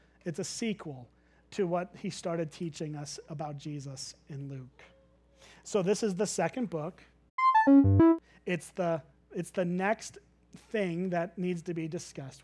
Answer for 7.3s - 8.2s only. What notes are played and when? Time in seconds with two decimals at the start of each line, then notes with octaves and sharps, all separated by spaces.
7.38 C6
7.54 A5
7.67 C#4
7.84 G2
8.00 E4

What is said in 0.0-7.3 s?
it's a sequel to what he started teaching us about Jesus in Luke. So this is the second book.